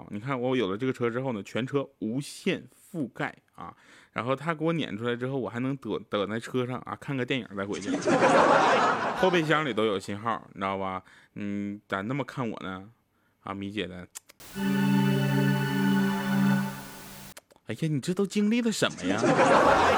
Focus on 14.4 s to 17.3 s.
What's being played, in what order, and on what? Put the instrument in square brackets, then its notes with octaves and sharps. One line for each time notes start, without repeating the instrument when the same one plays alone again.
[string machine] C#3 G3 A5 F#6